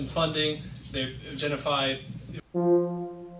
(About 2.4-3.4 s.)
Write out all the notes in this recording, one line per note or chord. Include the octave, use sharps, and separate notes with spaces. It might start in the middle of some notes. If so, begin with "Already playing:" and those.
F3